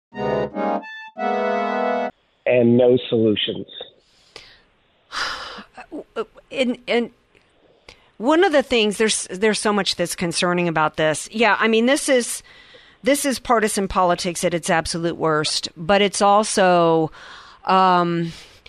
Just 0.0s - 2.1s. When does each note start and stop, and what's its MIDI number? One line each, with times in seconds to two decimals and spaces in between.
0.14 0.44 38
0.14 0.44 48
0.14 0.44 56
0.14 0.44 59
0.14 0.44 82
0.53 0.76 55
0.53 0.76 56
0.53 0.76 58
0.53 0.76 61
0.53 0.76 63
0.82 1.07 81
1.18 2.06 56
1.18 2.06 58
1.18 2.06 59
1.18 2.06 76
1.18 2.06 78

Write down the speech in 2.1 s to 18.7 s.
and no solutions. And and one of the things there's there's so much that's concerning about this. Yeah, I mean this is this is partisan politics at its absolute worst, but it's also um,